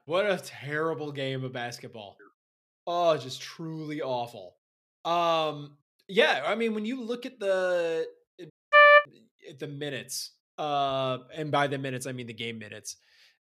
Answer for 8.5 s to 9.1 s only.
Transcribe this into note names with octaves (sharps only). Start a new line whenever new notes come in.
D5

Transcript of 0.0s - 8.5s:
What a terrible game of basketball. Oh, just truly awful. Um, yeah, I mean, when you look at the